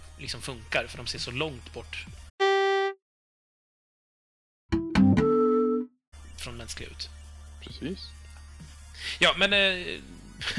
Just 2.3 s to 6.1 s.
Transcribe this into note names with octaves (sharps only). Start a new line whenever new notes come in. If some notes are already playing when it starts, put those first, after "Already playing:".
G4
E4
G2 C4
B3 D4 A4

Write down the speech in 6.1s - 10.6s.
från mänskliga ut. Precis. Ja, men... Eh,